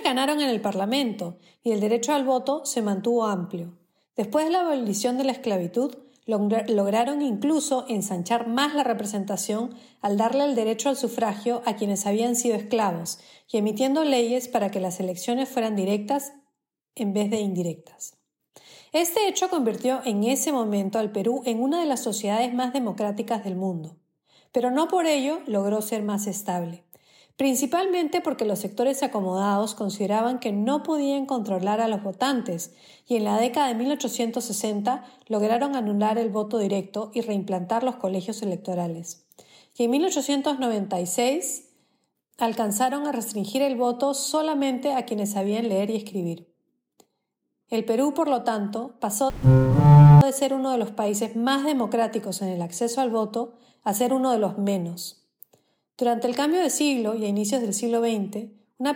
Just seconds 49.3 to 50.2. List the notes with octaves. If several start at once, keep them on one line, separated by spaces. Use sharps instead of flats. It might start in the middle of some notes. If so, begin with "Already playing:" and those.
C3
D3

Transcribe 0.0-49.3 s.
ganaron en el Parlamento y el derecho al voto se mantuvo amplio. Después de la abolición de la esclavitud, lograron incluso ensanchar más la representación al darle el derecho al sufragio a quienes habían sido esclavos y emitiendo leyes para que las elecciones fueran directas en vez de indirectas. Este hecho convirtió en ese momento al Perú en una de las sociedades más democráticas del mundo, pero no por ello logró ser más estable, principalmente porque los sectores acomodados consideraban que no podían controlar a los votantes y en la década de 1860 lograron anular el voto directo y reimplantar los colegios electorales. Y en 1896 alcanzaron a restringir el voto solamente a quienes sabían leer y escribir. El Perú, por lo tanto, pasó